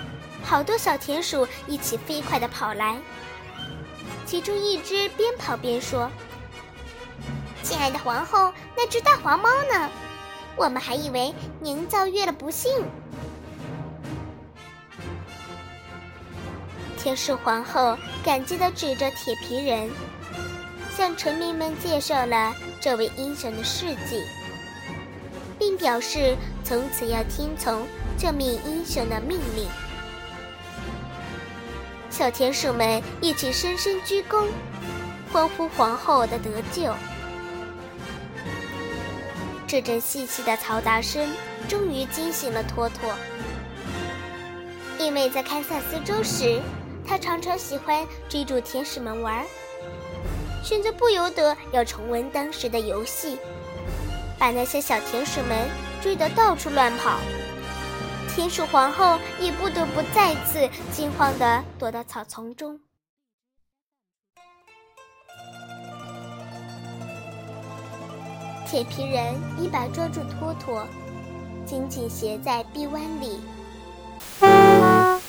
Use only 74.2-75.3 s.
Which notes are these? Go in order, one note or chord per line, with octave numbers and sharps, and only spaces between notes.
A2 F#3 G4
F#4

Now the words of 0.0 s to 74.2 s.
好多小田鼠一起飞快的跑来。其中一只边跑边说：“亲爱的皇后，那只大黄猫呢？我们还以为您遭遇了不幸。”田鼠皇后感激的指着铁皮人，向臣民们介绍了。这位英雄的事迹，并表示从此要听从这名英雄的命令。小田鼠们一起深深鞠躬，欢呼皇后的得救。这阵细细的嘈杂声终于惊醒了托托，因为在堪萨斯州时，他常常喜欢追逐天使们玩。现在不由得要重温当时的游戏，把那些小田鼠们追得到处乱跑。田鼠皇后也不得不再次惊慌地躲到草丛中。铁皮人一把抓住托托，紧紧挟在臂弯里。